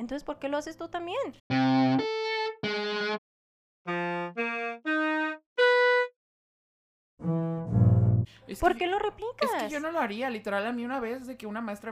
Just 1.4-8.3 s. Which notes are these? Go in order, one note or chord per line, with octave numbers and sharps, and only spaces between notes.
C3
A4
G#3
F3
A#3
D#4
B4
E3
A#1 G2